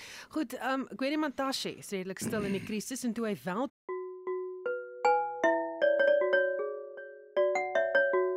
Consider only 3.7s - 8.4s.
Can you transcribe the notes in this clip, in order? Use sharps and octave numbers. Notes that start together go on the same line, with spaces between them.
F#4
F#4
B4
B4 G#5
E4 E5
C#5 D5
C#5
D5
F#4
C#5
G#4
C#5
F#4 D5
F#5
C#5 E5
C#5
F#4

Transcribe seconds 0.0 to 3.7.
Goed, ehm um, Gwendy Mantashe sê redelik stil in die krisis en toe hy wel